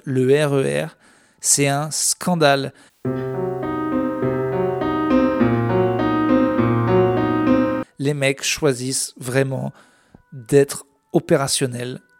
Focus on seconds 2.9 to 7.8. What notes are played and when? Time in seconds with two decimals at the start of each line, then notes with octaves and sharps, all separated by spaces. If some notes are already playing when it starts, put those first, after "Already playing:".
3.05 C3
3.34 F#3
3.63 D#4
3.92 C4
4.22 C3
4.52 F#3
4.81 D#4
5.10 C4
5.40 A#2
5.69 F#3
5.99 D#4
6.29 C4
6.58 A#2
6.87 F#3
7.17 D#4
7.47 C4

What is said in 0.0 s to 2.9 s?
Le RER, e c'est un scandale.